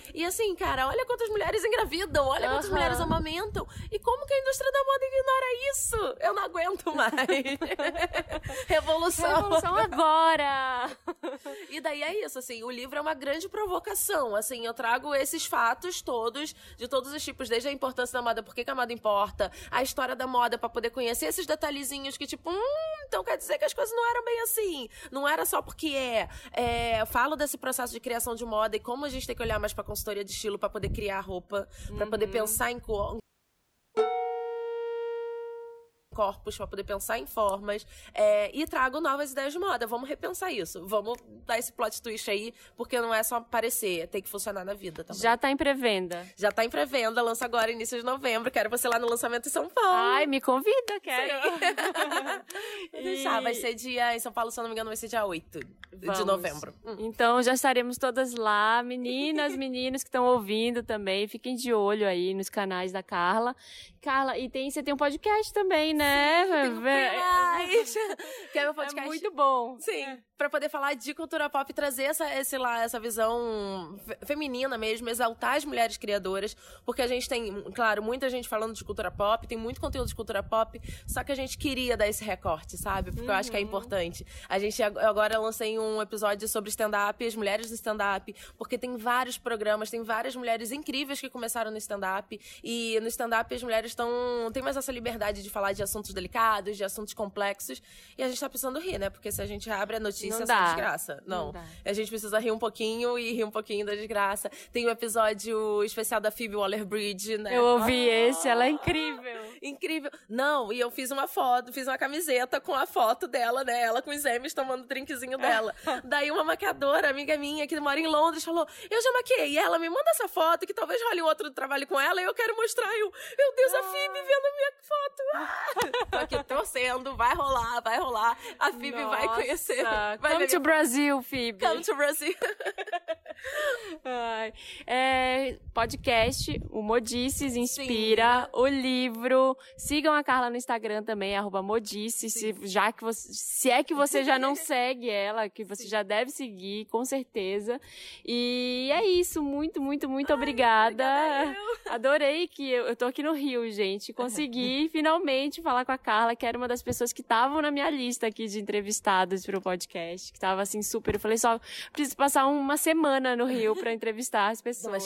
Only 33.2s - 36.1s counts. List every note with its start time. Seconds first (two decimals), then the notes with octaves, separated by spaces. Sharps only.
33.97 A4 A#4 F#5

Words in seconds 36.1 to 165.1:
corpos, pra poder pensar em formas. é, e trago novas ideias de moda. Vamos repensar isso. Vamos dar esse plot twist aí, porque não é só parecer, tem que funcionar na vida também. Já tá em pré-venda. Já tá em pré-venda, lança agora, início de novembro. Quero você lá no lançamento em São Paulo. Ai, me convida, quero. Vou deixar, vai ser dia, em São Paulo, se eu não me engano, vai ser dia 8 de Vamos. novembro. Hum. Então já estaremos todas lá, meninas, meninos que estão ouvindo também, fiquem de olho aí nos canais da Carla. Carla, e tem, você tem um podcast também, né? Tem um que é meu É podcast. muito bom. Sim, pra poder falar de cultura pop e trazer essa, esse lá, essa visão fe- feminina mesmo, exaltar as mulheres criadoras, porque a gente tem, claro, muita gente falando de cultura pop, tem muito conteúdo de cultura pop, só que a gente queria dar esse recorte, sabe? Porque eu acho que é importante. A gente ag- agora lancei um episódio sobre stand-up, as mulheres no stand-up, porque tem vários programas, tem várias mulheres incríveis que começaram no stand-up, e no stand-up as mulheres estão, tem mais essa liberdade de falar de assuntos delicados, de assuntos complexos, e a gente tá precisando rir, né? Porque se a gente abre a notícia, Não é dá. desgraça. Não. Não a gente precisa rir um pouquinho e rir um pouquinho da desgraça. Tem o episódio especial da Phoebe Waller-Bridge, né? Eu ouvi Ah, esse, ela é incrível. Incrível. Não, e eu fiz uma foto, fiz uma camiseta com a foto dela, né? Ela com os M's tomando o drinkzinho dela. Daí uma maquiadora, amiga minha, que mora em Londres, falou: Eu já maquiei. E ela me manda essa foto, que talvez role um outro trabalho com ela, e eu quero mostrar. Eu, meu Deus, a Phoebe vendo a minha foto. Ah! Tô aqui torcendo, vai rolar, vai rolar. A Phoebe vai Nossa. conhecer. Come to Brasil, Phoebe. Come to Brazil. Ai, é, podcast, o Modices Inspira, Sim. o livro. Sigam a Carla no Instagram também, arroba Modices, se, já que você, se é que você já não segue ela, que você Sim. já deve seguir, com certeza. E é isso, muito, muito, muito Ai, obrigada. obrigada Adorei que eu, eu tô aqui no Rio, gente. Consegui finalmente falar com a Carla, que era uma das pessoas que estavam na minha lista aqui de entrevistados pro podcast, que tava assim super. Eu falei só, preciso passar uma semana no Rio pra entrevistar as pessoas.